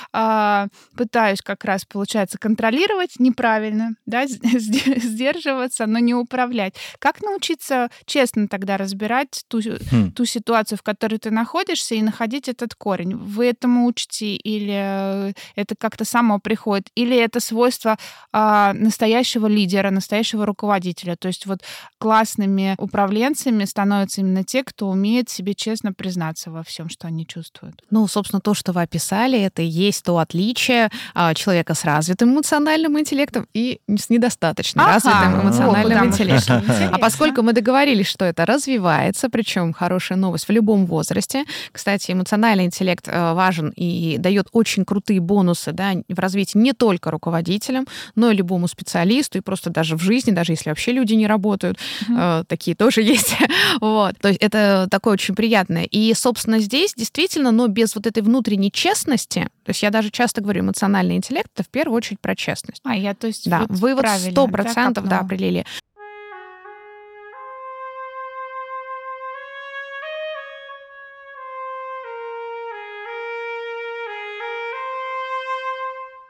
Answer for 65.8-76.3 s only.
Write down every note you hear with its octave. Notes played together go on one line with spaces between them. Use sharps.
G#4
F#4
G#4
C5
C#5
D#5
C#5
C#5
C5
A#4
G#4
A#4
G#4
A#4
C5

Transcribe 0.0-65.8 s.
а, пытаюсь как раз, получается, контролировать неправильно, да, сдерживаться, но не управлять. Как научиться честно тогда разбирать ту, хм. ту ситуацию, в которой ты находишься, и находить этот корень? Вы этому учите или это как-то само приходит? Или это свойство а, настоящего лидера, настоящего руководителя? То есть вот классными управленцами становятся именно те, кто умеет себе честно признаться во всем, что они чувствуют. Ну, собственно, то, что вы описали, это и есть то отличие а, человека с развитым эмоциональным интеллектом и с недостаточно ага. развитым эмоциональным О, интеллектом. А поскольку мы договорились, что это развивается, причем хорошая новость в любом возрасте. Кстати, эмоциональный интеллект э, важен и дает очень крутые бонусы да, в развитии не только руководителям, но и любому специалисту, и просто даже в жизни, даже если вообще люди не работают, mm-hmm. такие тоже есть. вот. То есть это такое очень приятное. И, собственно, здесь действительно, но без вот этой внутренней честности, то есть я даже часто говорю, эмоциональный интеллект это в первую очередь про честность. А я, то есть, да, вот вывод сто процентов, да, определили.